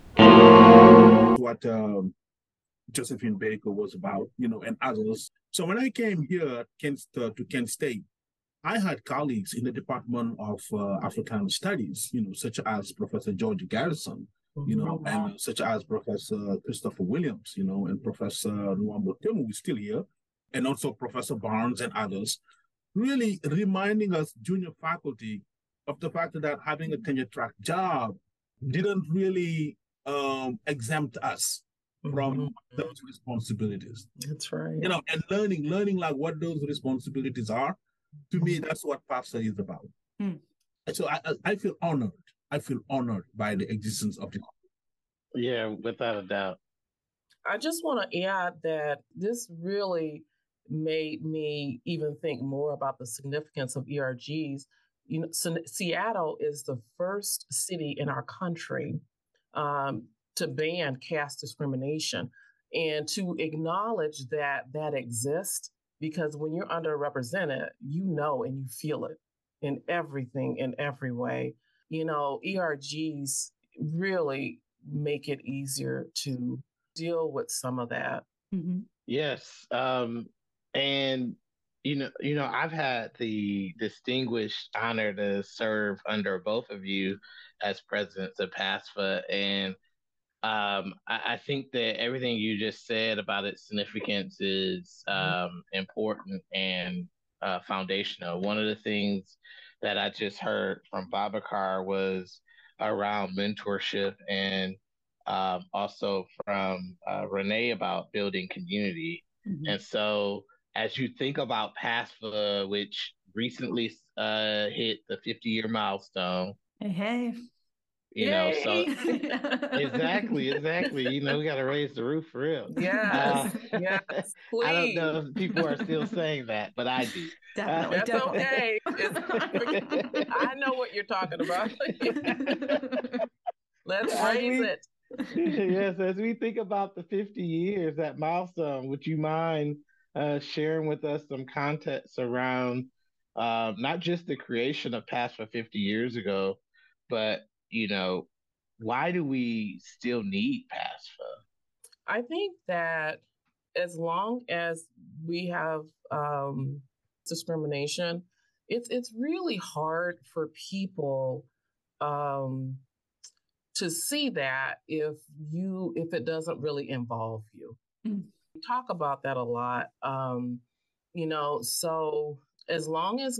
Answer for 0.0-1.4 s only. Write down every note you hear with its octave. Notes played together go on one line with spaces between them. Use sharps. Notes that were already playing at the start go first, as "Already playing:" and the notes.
A2 F3 A#3 F#4 C#5